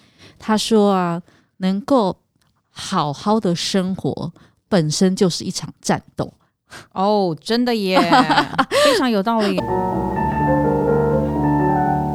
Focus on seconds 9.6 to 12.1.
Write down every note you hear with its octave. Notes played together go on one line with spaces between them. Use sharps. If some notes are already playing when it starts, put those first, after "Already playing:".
Already playing: C2 A#2 A5
F#3 A#5
C2 A#5
A#5
D2 A5
A5
D3
C5
G3 A#4
A4
D2 A#4
D2 C5
A#5
D3
A5
F#3 A5
G5
F#5
D2 G5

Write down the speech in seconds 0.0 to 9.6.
他说啊，能够好好的生活本身就是一场战斗。哦，真的耶，非常有道理。